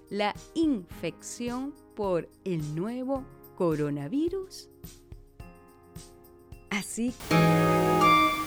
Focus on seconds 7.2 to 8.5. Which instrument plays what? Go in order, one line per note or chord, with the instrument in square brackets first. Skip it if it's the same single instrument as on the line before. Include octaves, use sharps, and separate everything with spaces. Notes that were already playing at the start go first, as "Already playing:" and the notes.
[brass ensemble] G#2 F#3 G#4 [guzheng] E3 [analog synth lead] D#4
[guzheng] F5 [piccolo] D6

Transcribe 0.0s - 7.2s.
la infección por el nuevo coronavirus? Así